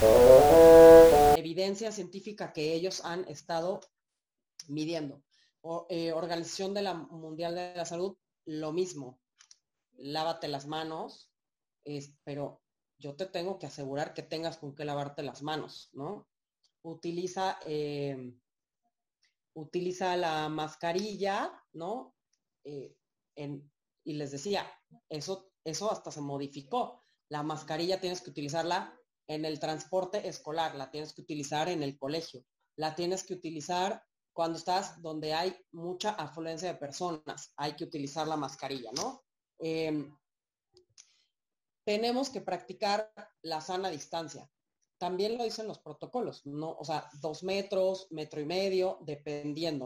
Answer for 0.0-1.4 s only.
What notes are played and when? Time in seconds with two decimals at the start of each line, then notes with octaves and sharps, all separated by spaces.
0.02 A2
0.14 B2
0.26 C3
0.38 D3
0.50 E3
1.12 D3